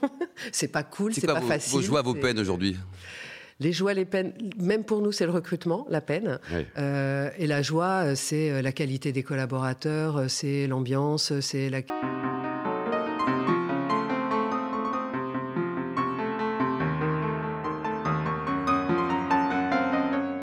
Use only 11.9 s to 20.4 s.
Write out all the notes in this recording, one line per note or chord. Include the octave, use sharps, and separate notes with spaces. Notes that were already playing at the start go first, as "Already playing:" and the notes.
Already playing: D#4 F#4
C3
C3
D#4
F#3 A4
A#3
D#5
D#4
C6
C3
F3 C#6
C#3
A3 C6
C4
A3 C#6
C4 D#6
A3 C#6
C#6
C4 D#6
C3
C3
F3
C3
C3 C#6
A3
A3
C3
D#2
D#3
A3
A3
D#3 C6
A3 A5
D#2 D#6
D#2 C#6
F#2 C#6
F#2 D#6
F3
C6
F#2 A#5
F#2 A5
F#2 F#5
C4 F5
F#2 D#5
F#2 C#5